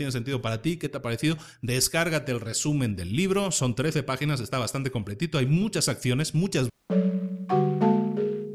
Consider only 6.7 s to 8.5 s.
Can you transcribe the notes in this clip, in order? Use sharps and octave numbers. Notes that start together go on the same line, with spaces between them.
F#3 G3 A4 C#5 D5
D3 G3 F#4 G4 F#5 C#6
G#3 A#3 F#4 A4 F5 A5
G#4 A#4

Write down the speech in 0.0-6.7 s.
tiene sentido para ti, qué te ha parecido. Descárgate el resumen del libro, son 13 páginas, está bastante completito, hay muchas acciones, muchas